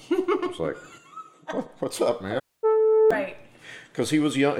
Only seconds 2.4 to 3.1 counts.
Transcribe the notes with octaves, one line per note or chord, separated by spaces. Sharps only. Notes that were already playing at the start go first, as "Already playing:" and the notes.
A4